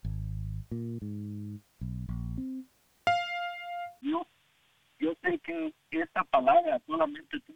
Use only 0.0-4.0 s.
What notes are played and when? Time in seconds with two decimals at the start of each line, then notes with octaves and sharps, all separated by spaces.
0.05 G#1
0.71 A#2
1.02 G#2
1.81 B1
2.09 A#1
2.38 C4
3.07 F5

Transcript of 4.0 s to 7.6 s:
Dios. Yo sé que esta palabra solamente tú